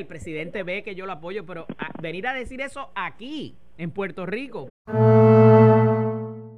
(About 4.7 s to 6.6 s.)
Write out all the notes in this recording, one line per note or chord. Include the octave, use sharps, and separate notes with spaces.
A#2 A3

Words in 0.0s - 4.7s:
el presidente ve que yo lo apoyo, pero venir a decir eso aquí, en Puerto Rico,